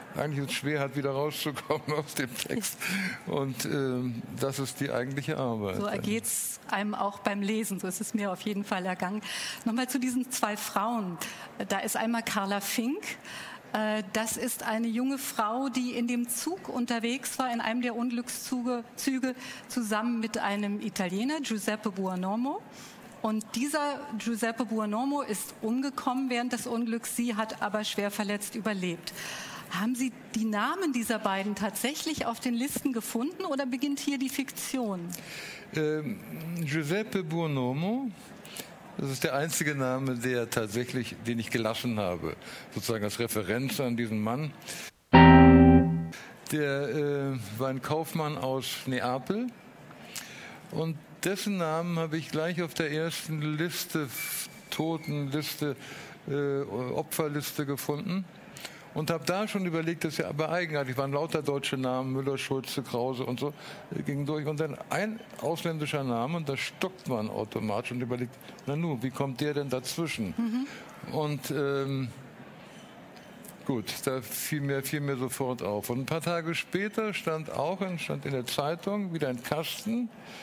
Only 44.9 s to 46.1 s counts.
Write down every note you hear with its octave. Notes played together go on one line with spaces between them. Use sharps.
E2 C4 G4 A#5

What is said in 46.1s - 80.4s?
Der äh, war ein Kaufmann aus Neapel und dessen Namen habe ich gleich auf der ersten Liste, Totenliste, äh, Opferliste gefunden und habe da schon überlegt, das ist ja aber eigenartig, waren lauter deutsche Namen, Müller, Schulze, Krause und so, äh, ging durch. Und dann ein ausländischer Name und da stockt man automatisch und überlegt, na nu, wie kommt der denn dazwischen? Mhm. Und ähm, gut, da fiel mir, fiel mir sofort auf. Und ein paar Tage später stand auch stand in der Zeitung wieder ein Kasten